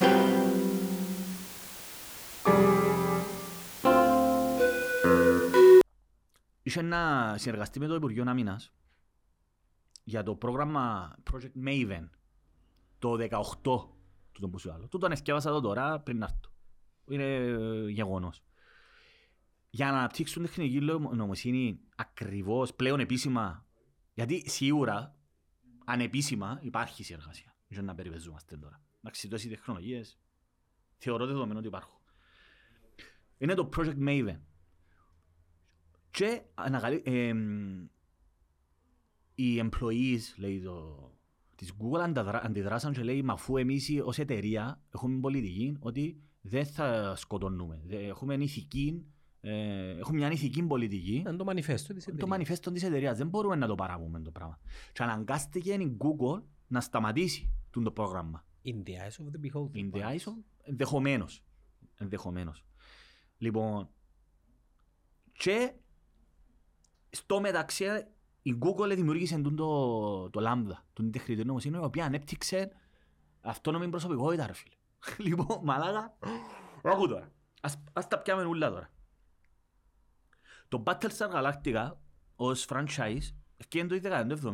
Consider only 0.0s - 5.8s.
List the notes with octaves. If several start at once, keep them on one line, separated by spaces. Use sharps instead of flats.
F#3 G3 C4 F4 B4 G5
F1 G3 G#4 D6
D2 C4 F4
B4
F2
F#4 B4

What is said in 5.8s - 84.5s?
είχε να συνεργαστεί με το Υπουργείο Άμυνας για το πρόγραμμα Project Maven το 18 του τον που σου άλλο. Τούτον εσκεύασα εδώ τώρα πριν να έρθω. Είναι ε, γεγονός. Για να αναπτύξουν τεχνική νομοσύνη ακριβώς πλέον επίσημα γιατί σίγουρα ανεπίσημα υπάρχει συνεργασία. Δεν να περιπεζόμαστε τώρα. Εντάξει, τόσες οι τεχνολογίες θεωρώ δεδομένο ότι υπάρχουν. Είναι το Project Maven. Και αναγαλύ, εμ, οι employees, λέει το, της Google ανταδρα, αντιδράσαν και λέει «Μα αφού εμείς οι- ως εταιρεία έχουμε πολιτική ότι δεν θα σκοτώνουμε. Δεν- Έχουμε, ηθική, ε, έχουμε μια ηθική πολιτική Είναι το μανιφέστο της το εταιρείας. μανιφέστο της εταιρείας. Δεν μπορούμε να το παράγουμε το πράγμα. Και αναγκάστηκε η Google να σταματήσει τούτο το πρόγραμμα. In the eyes of the beholder. In the eyes of... Ενδεχομένως. Ενδεχομένως. Λοιπόν, και Στο μεταξύ, η Google δημιούργησε τούν το, το Lambda, την τεχνητή νοημοσύνη, η οποία ανέπτυξε αυτόνομη προσωπικότητα, ρε φίλε. λοιπόν, μαλάκα, άκου τώρα. Ας, ας τα πιάμε ούλα τώρα. Το Battlestar Galactica ως franchise ευκαιρία το 1970.